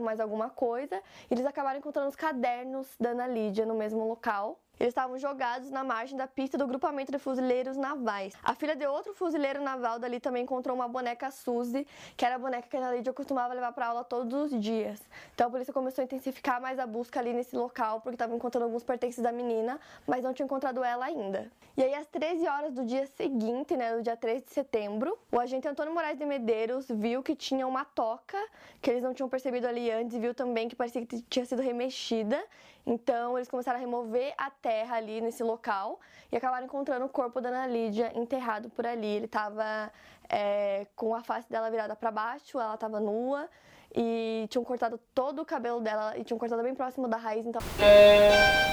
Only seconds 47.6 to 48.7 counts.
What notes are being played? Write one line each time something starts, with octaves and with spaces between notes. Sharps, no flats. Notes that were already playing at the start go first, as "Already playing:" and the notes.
G#3
G5